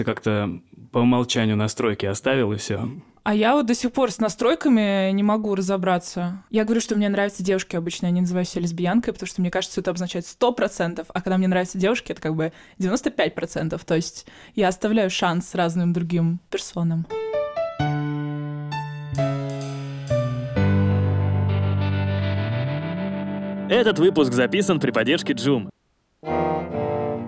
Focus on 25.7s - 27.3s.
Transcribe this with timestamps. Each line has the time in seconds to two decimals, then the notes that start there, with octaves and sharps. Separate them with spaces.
26.25 E2 D#3 F3 F4
26.71 G2 A#2 D3 A#3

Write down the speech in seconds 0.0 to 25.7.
как-то по умолчанию настройки оставил и все. А я вот до сих пор с настройками не могу разобраться. Я говорю, что мне нравятся девушки обычно, я не называю себя лесбиянкой, потому что мне кажется, это обозначает 100%, а когда мне нравятся девушки, это как бы 95%. То есть я оставляю шанс разным другим персонам. Этот выпуск записан при поддержке Joom.